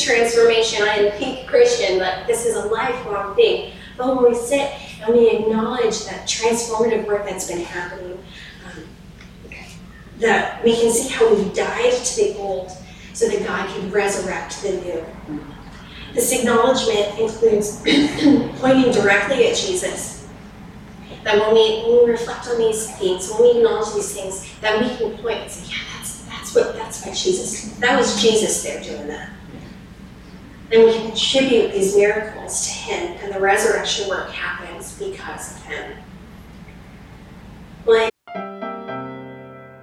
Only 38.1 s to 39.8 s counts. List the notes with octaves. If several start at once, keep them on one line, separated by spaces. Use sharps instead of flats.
F5
G3 E5 G5
A#3 E5 G5
C3 E5 G5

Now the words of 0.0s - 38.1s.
transformation, I am peak Christian, but this is a lifelong thing. But when we sit and we acknowledge that transformative work that's been happening, um, that we can see how we've died to the old so that God can resurrect the new. This acknowledgement includes pointing directly at Jesus that when we, when we reflect on these things, when we acknowledge these things, that we can point and say, yeah, that's, that's what that's what Jesus, that was Jesus there doing that. And we can attribute these miracles to him, and the resurrection work happens because of him. Well,